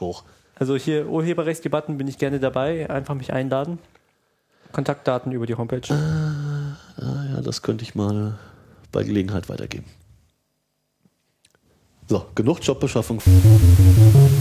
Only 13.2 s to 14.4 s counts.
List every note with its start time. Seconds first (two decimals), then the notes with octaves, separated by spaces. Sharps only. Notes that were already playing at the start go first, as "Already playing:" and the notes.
13.27 F#2
13.44 A2
13.62 F2
13.79 F#2
13.97 A2
14.15 C#3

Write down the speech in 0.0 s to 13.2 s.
hoch. Also hier Urheberrechtsdebatten bin ich gerne dabei. Einfach mich einladen. Kontaktdaten über die Homepage. Ah, ja, das könnte ich mal bei Gelegenheit weitergeben. So, genug Jobbeschaffung